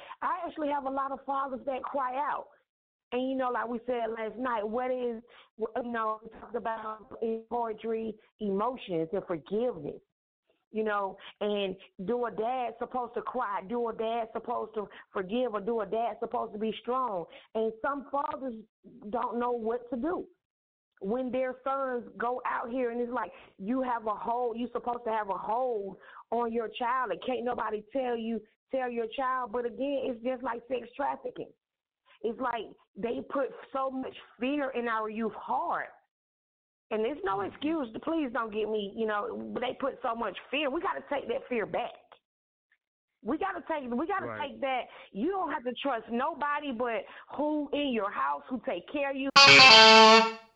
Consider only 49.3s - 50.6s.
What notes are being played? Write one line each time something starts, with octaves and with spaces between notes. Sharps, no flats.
C#4
C#3
C4
A3